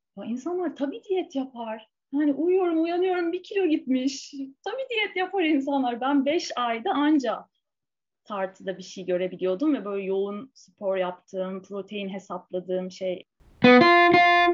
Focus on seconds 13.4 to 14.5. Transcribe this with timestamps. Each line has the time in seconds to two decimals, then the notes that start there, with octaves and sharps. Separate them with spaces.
13.64 B3
13.81 F4
14.14 F4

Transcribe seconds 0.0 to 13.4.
Ya insanlar tabii diyet yapar. Yani uyuyorum, uyanıyorum bir kilo gitmiş. Tabii diyet yapar insanlar. Ben beş ayda anca tartıda bir şey görebiliyordum ve böyle yoğun spor yaptığım, protein hesapladığım şey